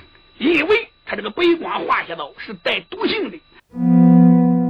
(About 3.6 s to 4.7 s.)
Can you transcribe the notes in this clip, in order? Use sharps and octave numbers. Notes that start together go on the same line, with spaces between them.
F3 B3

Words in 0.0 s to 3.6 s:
因为。他这个白光化血刀是带毒性的，